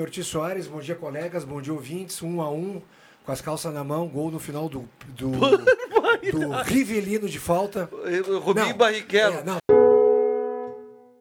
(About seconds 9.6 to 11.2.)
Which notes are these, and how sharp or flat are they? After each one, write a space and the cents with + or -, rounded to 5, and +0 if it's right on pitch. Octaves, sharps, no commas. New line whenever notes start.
B3 +0 G#4 +40 B4 +0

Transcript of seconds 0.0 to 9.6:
Ortiz Soares. Bom dia, colegas. Bom dia, ouvintes. Um a um com as calças na mão, gol no final do, do, do Rivelino de falta. Rubinho Barrichello. É, não,